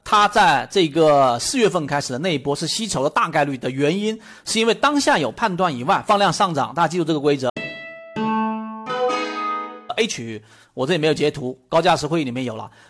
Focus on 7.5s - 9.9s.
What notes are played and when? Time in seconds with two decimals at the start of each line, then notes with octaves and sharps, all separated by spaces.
7.57 E5
8.16 A3
8.86 B3 B4
9.09 B3 D#4 G#4